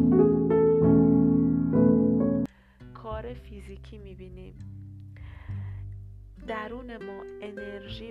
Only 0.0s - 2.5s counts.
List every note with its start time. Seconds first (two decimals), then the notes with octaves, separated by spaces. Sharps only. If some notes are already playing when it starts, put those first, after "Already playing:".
Already playing: E2 B2 A3 C#4
0.12 F#4
0.19 G#4
0.50 A4
0.81 E2 B2 A3 C#4
1.73 E2 B2 A3 C#4 B4
2.20 C#5